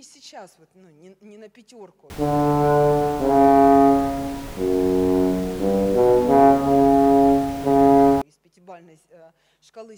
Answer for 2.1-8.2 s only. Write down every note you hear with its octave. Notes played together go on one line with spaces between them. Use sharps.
D3
C#3
F#2
G2
B2
C#3
C#3
C#3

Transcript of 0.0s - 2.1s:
и сейчас вот, ну, не, не на пятерку